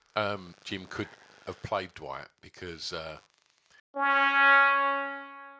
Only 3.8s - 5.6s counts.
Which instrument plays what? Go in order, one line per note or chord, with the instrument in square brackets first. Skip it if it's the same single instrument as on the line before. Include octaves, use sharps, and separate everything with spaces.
[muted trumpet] C#4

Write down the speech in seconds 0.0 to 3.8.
um, Jim could have played Dwight because uh,